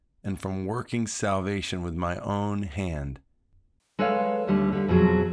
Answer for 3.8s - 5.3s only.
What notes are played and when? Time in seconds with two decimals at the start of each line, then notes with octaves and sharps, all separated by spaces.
3.99 G#3 A4 B4 C#5 F5
4.47 D#2 D3 G3 A3
4.72 D3 G3
4.88 F2 B2 F3 F#3 G#4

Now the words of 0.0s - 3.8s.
and from working salvation with my own hand.